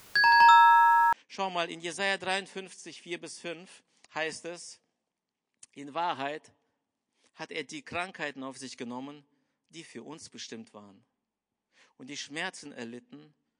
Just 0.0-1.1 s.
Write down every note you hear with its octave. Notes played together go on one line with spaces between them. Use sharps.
G#6
A#5
G#6
A#5
E6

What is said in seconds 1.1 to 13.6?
Schau mal, in Jesaja 53, 4 bis 5 heißt es, in Wahrheit hat er die Krankheiten auf sich genommen, die für uns bestimmt waren. Und die Schmerzen erlitten,